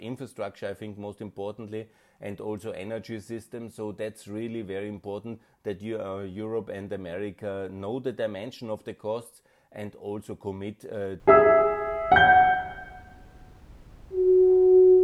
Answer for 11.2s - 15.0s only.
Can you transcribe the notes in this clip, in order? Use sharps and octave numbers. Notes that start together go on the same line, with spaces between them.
G#4 E5 E6
F#5 G6
F#4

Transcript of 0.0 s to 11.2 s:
infrastructure, I think most importantly, and also energy systems. So that's really very important that you, uh, Europe and America know the dimension of the costs and also commit uh,